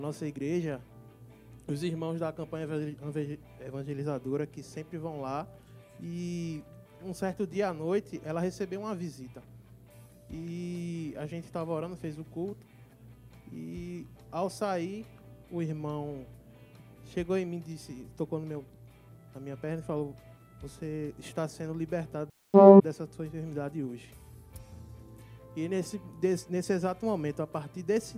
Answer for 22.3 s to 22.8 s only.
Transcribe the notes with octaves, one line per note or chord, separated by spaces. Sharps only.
G3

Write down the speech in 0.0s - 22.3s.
nossa igreja, os irmãos da campanha evangel- evangel- evangelizadora que sempre vão lá. E um certo dia à noite, ela recebeu uma visita. E a gente estava orando, fez o culto. E ao sair, o irmão chegou em mim e disse, tocou no meu, na minha perna e falou: Você está sendo libertado